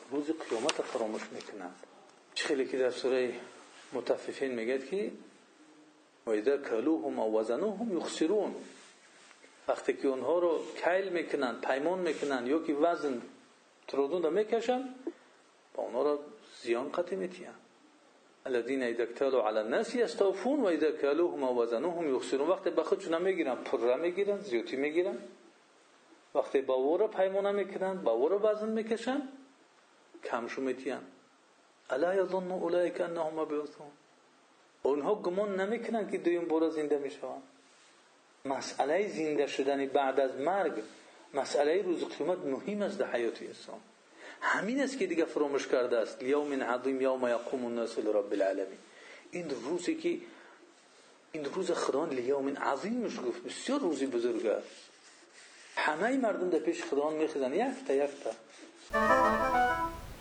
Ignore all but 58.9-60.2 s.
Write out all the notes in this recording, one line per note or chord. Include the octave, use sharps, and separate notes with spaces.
A3 D5
D#5
C4 E4 D5
A3 D#5
D5
C4 E4 G5
B3 F#5
E4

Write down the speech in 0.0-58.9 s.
روز قیامت فراموش می‌کند. خیلی که در سوره متففین میگه که و اذا و وزنوهم یخسرون. وقتی که اونها رو کیل می‌کنن پیمان می‌کنن یا که وزن ترودون رو می‌کشن با اونها رو زیان قطع میتین الذين اذا اكتالوا على الناس يستوفون و اذا كالوهم و وزنوهم یخسرون. وقتی به خودشون می‌گیرن پره می‌گیرن زیوتی می‌گیرن. وقتی با ور پیمانه می‌کنن با ور وزن می‌کشن کمشو میتین الا يظن اولئك انهم مبعوثون. اونها گمان نمی‌کنن که دویم بار زنده می‌شوند. مسئله زنده شدن بعد از مرگ مسئله روز قیامت مهم است در حیات انسان. همین است که دیگه فراموش کرده است. یوم عظیم یوم یقوم الناس لرب العالمین. این روزی که این روز خدا لیوم عظیم گفت. بسیار روزی بزرگ است. همه مردم در پیش خداوند میخزن یک تا یک تا.